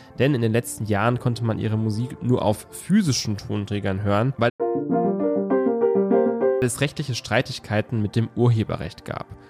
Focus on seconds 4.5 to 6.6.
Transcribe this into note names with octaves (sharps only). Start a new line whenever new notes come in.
F4 A#4
D3
F3 A#3 F4
G3
D4 A#4
G3
C4 G4 C5
A#3
G4 A#4
G3
A#3 G4 C5
A#3
G4 C5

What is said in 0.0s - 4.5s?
denn in den letzten Jahren konnte man ihre Musik nur auf physischen Tonträgern hören, weil